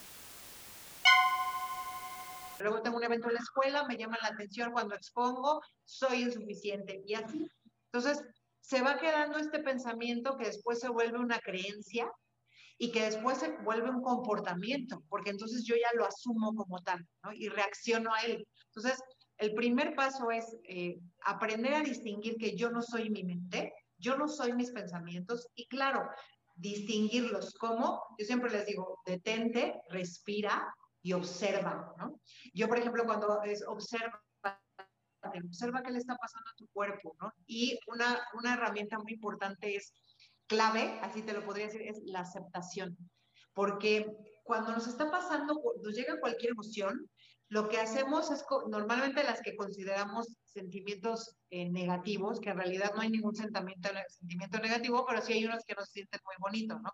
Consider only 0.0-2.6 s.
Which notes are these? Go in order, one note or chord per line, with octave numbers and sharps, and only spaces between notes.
F#5 C6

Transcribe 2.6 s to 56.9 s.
Luego tengo un evento en la escuela, me llama la atención cuando expongo, soy insuficiente. Y así. Entonces, se va quedando este pensamiento que después se vuelve una creencia y que después se vuelve un comportamiento, porque entonces yo ya lo asumo como tal, ¿no? Y reacciono a él. Entonces, el primer paso es eh, aprender a distinguir que yo no soy mi mente, yo no soy mis pensamientos y claro, distinguirlos como, yo siempre les digo, detente, respira y observa, ¿no? Yo, por ejemplo, cuando es observa, observa qué le está pasando a tu cuerpo, ¿no? Y una, una herramienta muy importante es clave, así te lo podría decir, es la aceptación. Porque cuando nos está pasando, nos llega cualquier emoción, lo que hacemos es normalmente las que consideramos sentimientos eh, negativos, que en realidad no hay ningún sentimiento, sentimiento negativo, pero sí hay unos que nos sienten muy bonitos, ¿no?